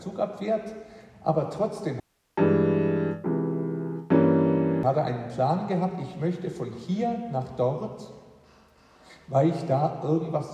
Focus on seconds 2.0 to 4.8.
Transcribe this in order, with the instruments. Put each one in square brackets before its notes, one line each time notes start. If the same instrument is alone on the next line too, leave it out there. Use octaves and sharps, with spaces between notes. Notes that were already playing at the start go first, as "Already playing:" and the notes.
[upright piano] G2 E3 G#3
C#2 C3 E3
G2 E3 A#3 C#4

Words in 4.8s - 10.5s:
hat er einen Plan gehabt, ich möchte von hier nach dort, weil ich da irgendwas